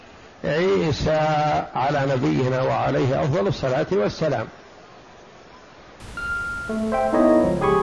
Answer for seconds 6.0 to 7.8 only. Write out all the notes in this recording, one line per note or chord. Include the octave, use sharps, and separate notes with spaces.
F6
A3
C5 E5 G5
B3 D#4 E4 A4 C#5 D#5
C#2 F3
G4 G#4 G#5 B5 C#6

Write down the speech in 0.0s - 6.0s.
عيسى على نبينا وعليه أفضل الصلاة والسلام.